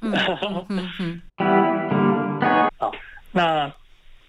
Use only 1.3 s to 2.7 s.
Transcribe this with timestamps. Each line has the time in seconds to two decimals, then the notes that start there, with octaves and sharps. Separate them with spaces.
1.40 E3 G3 B3 E4
1.91 D3 G3 A#3
2.42 B3 D#4 G#4 C#5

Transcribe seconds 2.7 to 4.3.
好，那